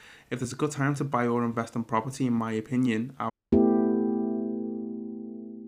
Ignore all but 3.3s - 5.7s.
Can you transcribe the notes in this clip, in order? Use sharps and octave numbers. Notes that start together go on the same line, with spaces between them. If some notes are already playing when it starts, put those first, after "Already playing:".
A3 B3 E4 G4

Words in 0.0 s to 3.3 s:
If there's a good time to buy or invest in property, in my opinion, I